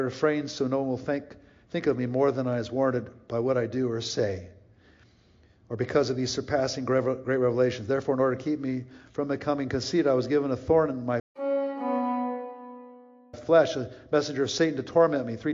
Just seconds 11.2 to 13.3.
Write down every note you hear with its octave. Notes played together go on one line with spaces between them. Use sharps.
C#4
B3